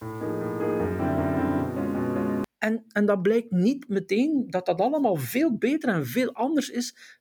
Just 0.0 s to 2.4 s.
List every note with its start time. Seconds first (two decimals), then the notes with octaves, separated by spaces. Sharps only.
0.01 A2
0.21 F3 A#3 D#4 G#4
0.41 A2
0.60 F3 A#3 D#4 G#4
0.80 F#2
0.98 D3 G3 C4 E4
1.18 F#2
1.37 D3 G3 C4 E4
1.57 B2
1.75 G#3 C#4 F4
1.95 B2
2.15 G#3 C#4 F4